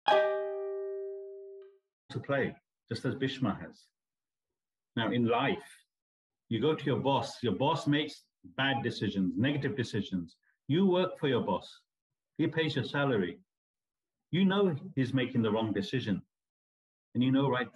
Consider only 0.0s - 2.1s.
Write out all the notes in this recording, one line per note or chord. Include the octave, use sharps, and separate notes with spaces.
G4 D#5 G5 G#5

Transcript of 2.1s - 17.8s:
to play, just as Bhishma has. Now, in life, you go to your boss. Your boss makes bad decisions, negative decisions. You work for your boss. He pays your salary. You know he's making the wrong decision, and you know right